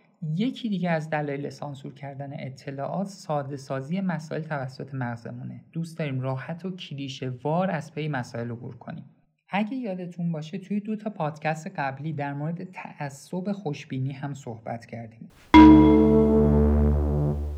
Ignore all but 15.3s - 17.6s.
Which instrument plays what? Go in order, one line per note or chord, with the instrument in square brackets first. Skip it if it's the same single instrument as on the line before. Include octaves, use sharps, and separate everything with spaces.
[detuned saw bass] D2 [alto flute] A3 [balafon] D#4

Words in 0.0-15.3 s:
یکی دیگه از دلایل سانسور کردن اطلاعات ساده سازی مسائل توسط مغزمونه. دوست داریم راحت و کلیشه وار از پی مسائل عبور کنیم. اگه یادتون باشه توی دو تا پادکست قبلی در مورد تعصب خوشبینی هم صحبت کردیم.